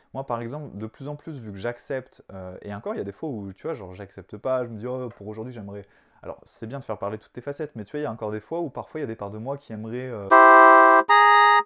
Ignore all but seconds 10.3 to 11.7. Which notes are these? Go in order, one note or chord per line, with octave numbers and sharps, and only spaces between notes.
E4 G4 C5
G#4 A#5